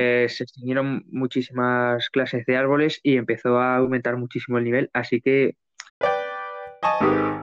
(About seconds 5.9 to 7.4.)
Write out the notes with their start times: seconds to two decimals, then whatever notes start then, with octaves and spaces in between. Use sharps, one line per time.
6.01 B4 D5 G5
6.83 D#5 G#5 A5 C#6 D#6
7.00 G#1 G#2 D#3 G4 B4 D#6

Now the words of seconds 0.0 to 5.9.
Eh, se extinguieron muchísimas clases de árboles y empezó a aumentar muchísimo el nivel, así que